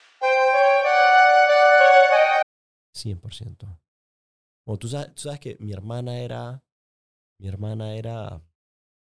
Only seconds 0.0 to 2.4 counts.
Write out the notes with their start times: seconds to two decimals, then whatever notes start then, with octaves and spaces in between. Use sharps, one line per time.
0.21 C5 G5
0.53 C#5
0.84 D5 F#5
1.48 D5 F#5
1.80 C#5
2.11 D#5 G#5
2.16 G5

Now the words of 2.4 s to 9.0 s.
100%. Bueno, tú sabes, tú sabes que mi hermana era, mi hermana era